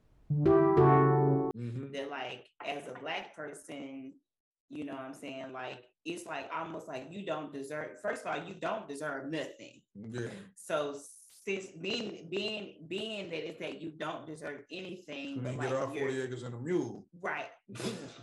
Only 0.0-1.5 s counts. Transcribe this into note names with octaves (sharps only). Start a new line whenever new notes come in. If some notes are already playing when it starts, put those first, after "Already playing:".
D3
E4 G4
C#3 F#4 A4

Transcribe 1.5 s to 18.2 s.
Mm-hmm. That like as a black person, you know what I'm saying? Like it's like almost like you don't deserve first of all, you don't deserve nothing. Yeah. So since being being being that it's that you don't deserve anything. But like get off 40 acres and a mule. Right.